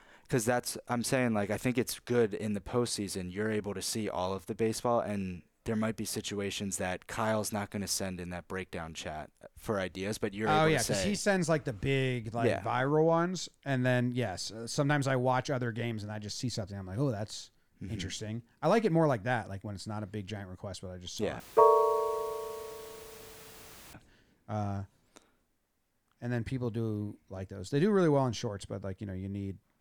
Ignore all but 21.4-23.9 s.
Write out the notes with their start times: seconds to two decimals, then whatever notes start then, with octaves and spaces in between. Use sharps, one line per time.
21.57 A4 A#4 D5 E5 A#5 C#6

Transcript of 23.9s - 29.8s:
it. Uh, and then people do like those. They do really well in shorts, but like you know, you need